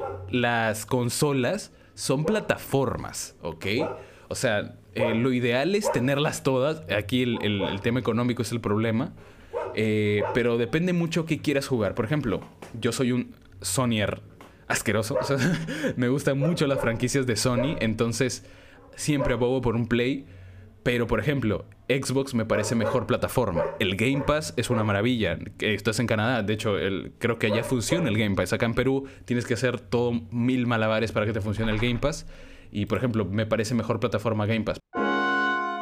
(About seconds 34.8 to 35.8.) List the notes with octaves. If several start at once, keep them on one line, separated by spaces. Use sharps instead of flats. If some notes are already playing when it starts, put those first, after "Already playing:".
G#3 C#4 F4 A#4 F#5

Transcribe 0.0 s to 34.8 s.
las consolas son plataformas, ¿ok? O sea, eh, lo ideal es tenerlas todas. Aquí el tema económico es el problema. Eh, pero depende mucho qué quieras jugar. Por ejemplo, yo soy un Sonyer asqueroso. me gustan mucho las franquicias de Sony. Entonces, siempre abogo por un Play. Pero, por ejemplo, Xbox me parece mejor plataforma. El Game Pass es una maravilla. Estás en Canadá. De hecho, creo que allá funciona el Game Pass. Acá en Perú tienes que hacer todo mil malabares para que te funcione el Game Pass. Y, por ejemplo, me parece mejor plataforma Game Pass.